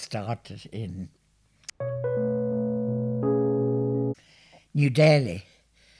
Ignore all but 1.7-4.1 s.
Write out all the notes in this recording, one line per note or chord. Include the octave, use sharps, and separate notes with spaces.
B2 C#5
B4
A3
A3
B2
C#4 G#4
B2
C#4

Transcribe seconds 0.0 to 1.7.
started in